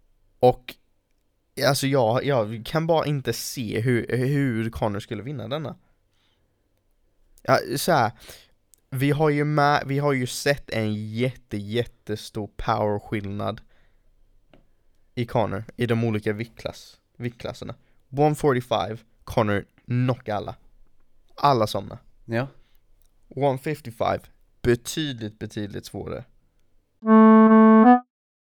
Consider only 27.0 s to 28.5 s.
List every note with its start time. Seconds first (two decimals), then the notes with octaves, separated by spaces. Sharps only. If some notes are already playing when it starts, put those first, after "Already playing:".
27.05 A3
27.49 A3
27.85 B3